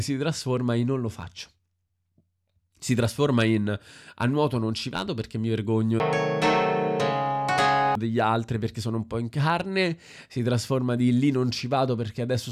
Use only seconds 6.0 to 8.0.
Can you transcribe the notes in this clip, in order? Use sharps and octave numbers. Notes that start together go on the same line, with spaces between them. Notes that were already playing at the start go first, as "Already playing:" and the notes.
Already playing: C3 D#3 F#3 A3
C#5
C3 D#3 F#3 A3 A4
C#3 G#3
F#4
C#3 G#3 G#4